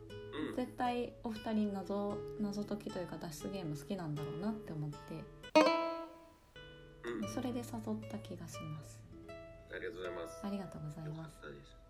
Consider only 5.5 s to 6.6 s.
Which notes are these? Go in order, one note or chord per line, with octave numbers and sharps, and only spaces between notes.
D#4
C5
E4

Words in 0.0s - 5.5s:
うん。絶対お二人謎謎解きというか脱出ゲーム好きなんだろうなって思って